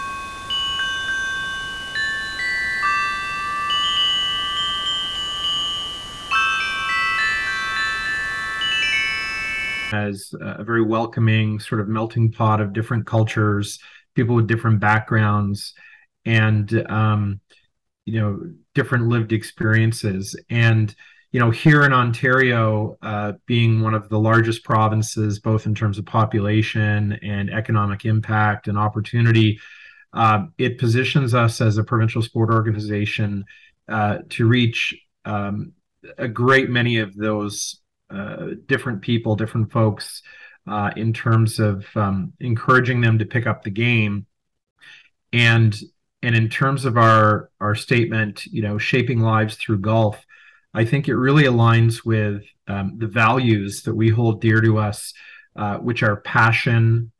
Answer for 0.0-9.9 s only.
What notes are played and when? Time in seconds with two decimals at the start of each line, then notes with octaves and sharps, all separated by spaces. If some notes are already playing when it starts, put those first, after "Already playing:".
Already playing: C#6 G6
0.50 F#7
0.79 G6
1.08 G6
1.95 A6
2.39 B6
2.83 D6 G6
3.70 F#7
3.84 G7
3.97 F#7
4.57 G7
4.86 G7
5.15 F#7
5.44 F#7
6.31 C#6 E6 G6 E7
6.60 D7
6.89 B6
7.18 A6
7.47 G6
7.76 A6
8.05 A6
8.61 F#7
8.72 E7
8.82 D7
8.93 C#7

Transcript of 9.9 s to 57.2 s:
as a very welcoming sort of melting pot of different cultures, people with different backgrounds, and um, you know, different lived experiences. And you know, here in Ontario, uh, being one of the largest provinces, both in terms of population and economic impact and opportunity, uh, it positions us as a provincial sport organization uh, to reach um, a great many of those uh, different people, different folks, uh, in terms of um, encouraging them to pick up the game, and and in terms of our our statement, you know, shaping lives through golf. I think it really aligns with um, the values that we hold dear to us, uh, which are passion,